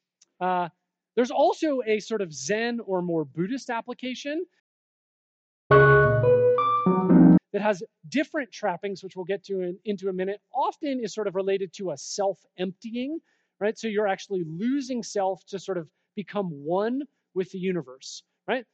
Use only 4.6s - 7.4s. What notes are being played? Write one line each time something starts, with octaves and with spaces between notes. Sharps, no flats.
C#2 C#3 G#4 D#5 C#6 F#6
A#2
B4
D6
F#3
F3 G3 A#3 C4 D4 D#4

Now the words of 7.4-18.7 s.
that has different trappings, which we'll get to in, into a minute, often is sort of related to a self emptying, right? So you're actually losing self to sort of become one with the universe, right?